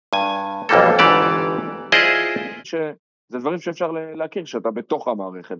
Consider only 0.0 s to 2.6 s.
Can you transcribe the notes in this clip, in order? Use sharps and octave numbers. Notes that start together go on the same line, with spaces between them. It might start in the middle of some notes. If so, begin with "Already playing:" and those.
G2 G#5
B1 F2 E3 G3 A#3 A4
G1 G#2 E3 G4 D5 A5
E4 F4 G#4 C5 D5 D#5